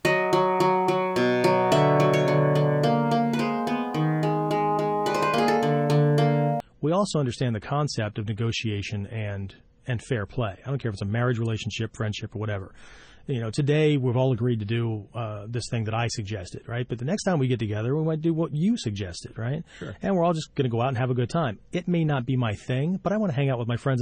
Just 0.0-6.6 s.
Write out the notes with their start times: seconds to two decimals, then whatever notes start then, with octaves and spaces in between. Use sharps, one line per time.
0.05 F#3 D#5
0.33 F#3
0.60 F#3
0.88 F#3
1.16 B2
1.44 F#3
1.72 D3 E5
2.00 F#3
2.13 C#5
2.28 D3
2.55 D3
2.83 A#3
3.11 A#3
3.33 B4
3.39 G#3 C5
3.67 B3
3.94 D#3
4.23 G#3
4.51 G#3
4.79 G#3
5.06 G3 B4
5.14 C5
5.22 B4
5.34 A#3 G#4
5.48 A4
5.63 D3
5.90 D3
6.18 A#3